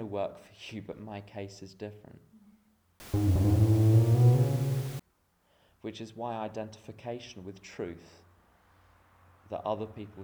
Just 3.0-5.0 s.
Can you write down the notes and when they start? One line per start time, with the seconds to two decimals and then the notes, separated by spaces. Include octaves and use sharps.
3.14 G#2
3.27 F#2
3.36 G2
3.44 G#2
3.53 A2
3.93 A#2
4.14 B2
4.34 C#3